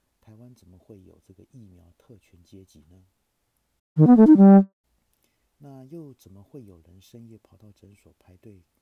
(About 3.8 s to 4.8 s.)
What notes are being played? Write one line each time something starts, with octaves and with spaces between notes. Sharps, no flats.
D#3
B3
A3
D#4
G3